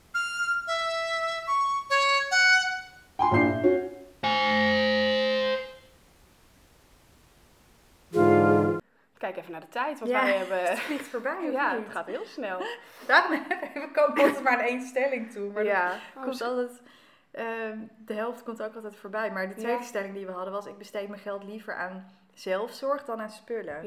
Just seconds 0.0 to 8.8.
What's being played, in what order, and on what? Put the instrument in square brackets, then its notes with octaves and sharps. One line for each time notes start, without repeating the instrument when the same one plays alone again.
[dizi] F6
E5
C#6
C#5
F#5
[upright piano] G5 G#5 C6
A#1 A#2 D4 E4 G6 C7
E5
C#4 F#4
[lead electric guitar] C5 G#5
[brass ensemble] G#2 D3 E3 [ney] F4 [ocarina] G#4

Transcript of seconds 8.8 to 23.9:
Kijk even naar de tijd, want wij hebben. Het vliegt voorbij, of Ja, het gaat heel snel. Daarom we komen altijd maar aan één stelling toe. Maar ja, dat komt altijd, ehm, de helft komt ook altijd voorbij. Maar de tweede Ja. stelling die we hadden was... ik besteed mijn geld liever aan zelfzorg dan aan spullen.